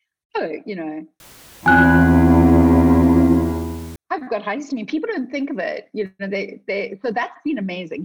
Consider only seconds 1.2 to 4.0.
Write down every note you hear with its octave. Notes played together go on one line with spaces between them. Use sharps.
E2 E3 C4 F4 G#5 F#6